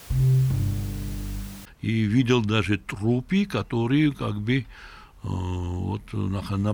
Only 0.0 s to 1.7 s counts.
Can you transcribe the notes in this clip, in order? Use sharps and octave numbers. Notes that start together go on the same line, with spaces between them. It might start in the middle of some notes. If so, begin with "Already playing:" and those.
C3
G1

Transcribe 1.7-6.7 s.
и видел даже трупы, которые как бы вот на, на